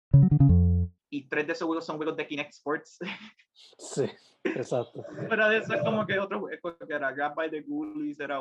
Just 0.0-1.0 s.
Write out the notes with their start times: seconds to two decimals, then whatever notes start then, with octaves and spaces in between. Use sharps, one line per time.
0.14 C#3
0.22 F#3
0.31 D3
0.40 C#3
0.49 F2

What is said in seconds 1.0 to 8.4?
Y 3 de esos juegos son juegos de Kinect Sports. Sí, exacto. pero de eso es como que otro juego que era Grab by the Ghoulies, era